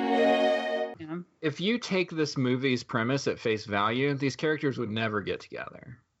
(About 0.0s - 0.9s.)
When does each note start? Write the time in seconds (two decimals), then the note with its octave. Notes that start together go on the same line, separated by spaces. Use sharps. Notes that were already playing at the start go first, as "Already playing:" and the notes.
Already playing: A#3 C#4 F#4
0.15 D#5